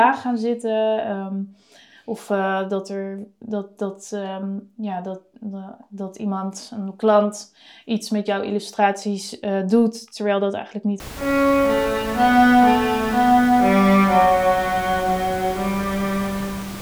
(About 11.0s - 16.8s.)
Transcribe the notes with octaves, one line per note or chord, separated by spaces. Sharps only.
C#4
A3
B3
A3
B3
G3
F#3
F#3
G3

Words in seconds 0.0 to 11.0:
laag gaan zitten. Ehm, Of eh, dat, er, dat, dat, ehm, ja, dat, eh, dat iemand, een klant, iets met jouw illustraties eh, doet, terwijl dat eigenlijk niet